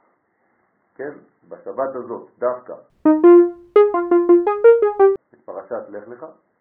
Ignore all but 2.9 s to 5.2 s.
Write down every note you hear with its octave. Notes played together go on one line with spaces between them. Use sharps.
D#4
F4
G#4
F4
F4
F4
G#4
A#4
G#4
G4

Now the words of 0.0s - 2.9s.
כן, בשבת הזאת דווקא